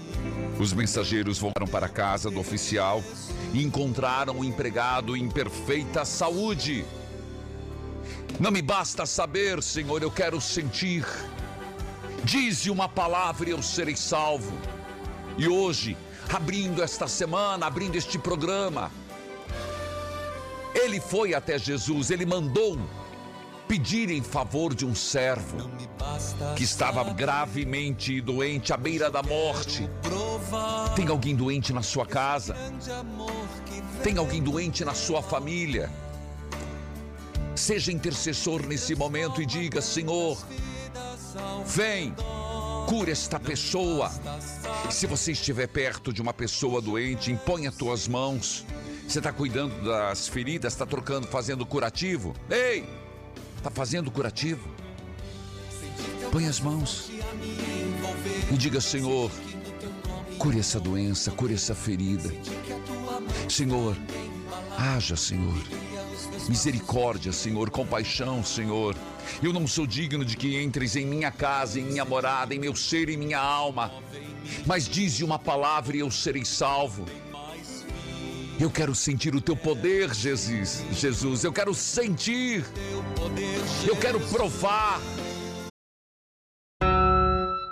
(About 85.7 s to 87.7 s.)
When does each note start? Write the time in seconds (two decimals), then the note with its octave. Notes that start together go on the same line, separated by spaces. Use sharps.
86.81 G#1 C#2 F#3 E6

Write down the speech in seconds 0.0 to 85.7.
Os mensageiros voltaram para a casa do oficial e encontraram o empregado em perfeita saúde. Não me basta saber, Senhor, eu quero sentir. Dize uma palavra e eu serei salvo. E hoje, abrindo esta semana, abrindo este programa, ele foi até Jesus, ele mandou pedir em favor de um servo que estava gravemente doente, à beira da morte. Tem alguém doente na sua casa? Tem alguém doente na sua família? Seja intercessor nesse momento e diga: Senhor, vem, cura esta pessoa. Se você estiver perto de uma pessoa doente, impõe as tuas mãos. Você está cuidando das feridas, está trocando, fazendo curativo? Ei! Está fazendo curativo? Põe as mãos e diga: Senhor, cure essa doença, cure essa ferida. Senhor, haja, Senhor. Misericórdia, Senhor, compaixão, Senhor. Eu não sou digno de que entres em minha casa, em minha morada, em meu ser e minha alma. Mas dize uma palavra e eu serei salvo. Eu quero sentir o teu poder, Jesus. Jesus, eu quero sentir. Eu quero provar.